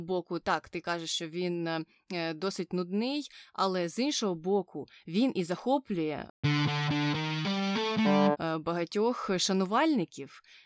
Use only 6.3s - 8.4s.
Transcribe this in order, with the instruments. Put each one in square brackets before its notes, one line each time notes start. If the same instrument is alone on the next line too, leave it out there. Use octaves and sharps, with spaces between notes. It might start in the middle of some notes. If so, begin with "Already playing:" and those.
[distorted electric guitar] D3
D3
D3
D#3
G3
A3
A3
[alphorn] D3 [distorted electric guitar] G3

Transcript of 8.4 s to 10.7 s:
е, багатьох шанувальників.